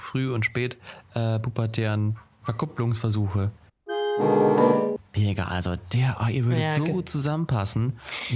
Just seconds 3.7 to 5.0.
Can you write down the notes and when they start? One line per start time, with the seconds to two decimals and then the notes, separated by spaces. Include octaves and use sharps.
3.89 F4 G#4 G6
4.19 B2 D3 D#3 G#3
4.58 A#3 G4 B4 D5 B5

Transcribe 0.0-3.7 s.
früh und spät äh, pubertären Verkupplungsversuche.